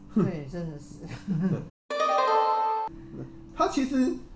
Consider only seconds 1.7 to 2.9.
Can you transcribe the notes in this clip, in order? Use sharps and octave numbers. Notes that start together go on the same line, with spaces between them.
D5
D#5
G4
C5
A4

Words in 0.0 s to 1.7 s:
对，真的是。